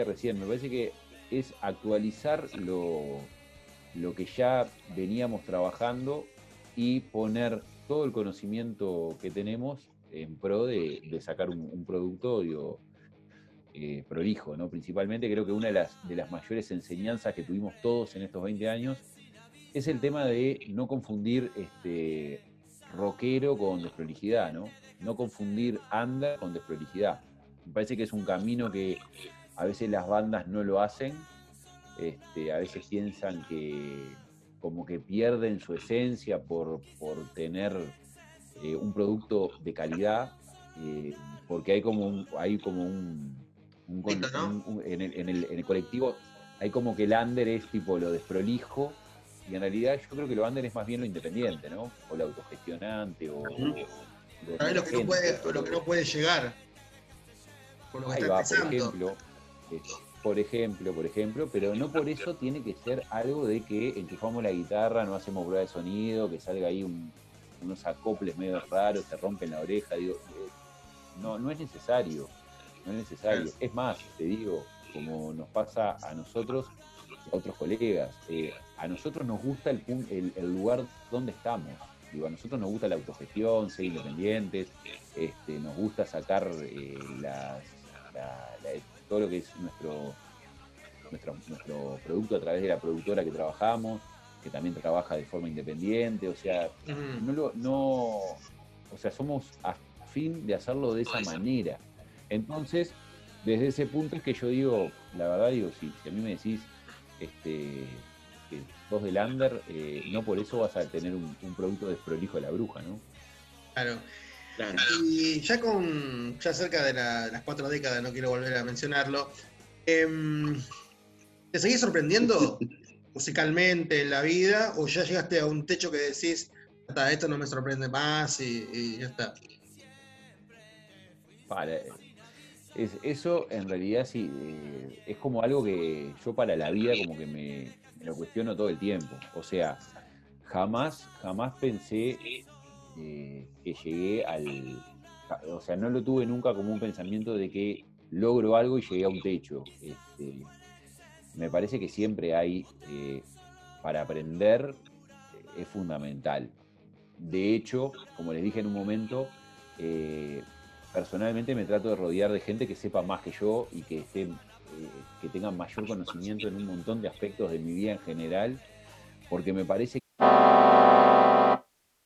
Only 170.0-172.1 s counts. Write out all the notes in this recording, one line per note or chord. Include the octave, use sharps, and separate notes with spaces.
B2 G3 A3 B3 C4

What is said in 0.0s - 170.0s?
recién, me parece que es actualizar lo, lo que ya veníamos trabajando y poner todo el conocimiento que tenemos en pro de, sacar un, producto digo, eh, prolijo, ¿no? Principalmente creo que una de las, de las mayores enseñanzas que tuvimos todos en estos 20 años es el tema de no confundir este rockero con desprolijidad, ¿no? No confundir anda con desprolijidad. Me parece que es un camino que a veces las bandas no lo hacen, este, a veces piensan que como que pierden su esencia por, por tener eh, un producto de calidad, eh, porque hay como un, hay como un, un con- un- un- en, el, en el- en el colectivo hay como que el under es tipo lo desprolijo y en realidad yo creo que lo under es más bien lo independiente, ¿no? O lo autogestionante o, lo que no puede, pero- lo que no puede llegar. Por lo que Ahí está va, por ejemplo, por ejemplo, por ejemplo, pero no por eso tiene que ser algo de que enchufamos la guitarra, no hacemos prueba de sonido, que salga ahí un- unos acoples medio raros, te rompen la oreja, digo, eh, no, no es necesario, no es necesario. Es más, te digo, como nos pasa a nosotros a otros colegas, eh, a nosotros nos gusta el, el, el lugar donde estamos. Digo, a nosotros nos gusta la autogestión, ser independientes, este, nos gusta sacar eh, la- todo lo que es nuestro, nuestro, nuestro producto a través de la productora que trabajamos, que también trabaja de forma independiente, o sea, no lo, no, o sea, somos a fin de hacerlo de esa manera. Entonces, desde ese punto es que yo digo, la verdad digo, si, si a mí me decís, este, que sos del under, eh, no por eso vas a tener un, un producto desprolijo de la bruja, ¿no? Claro. Claro. Y ya con ya cerca de la- las cuatro décadas, no quiero volver a mencionarlo, em, ¿te seguís sorprendiendo musicalmente en la vida o ya llegaste a un techo que decís, "Ta, esto no me sorprende más y, y ya está? Para, es, eso en realidad sí, eh, es como algo que yo para la vida como que me, me lo cuestiono todo el tiempo. O sea, jamás, jamás pensé eh, que llegué al... O sea, no lo tuve nunca como un pensamiento de que logro algo y llegué a un techo. Este, me parece que siempre hay, eh, para aprender, eh, es fundamental. De hecho, como les dije en un momento, eh, personalmente me trato de rodear de gente que sepa más que yo y que esté, eh, que tenga mayor conocimiento en un montón de aspectos de mi vida en general, porque me parece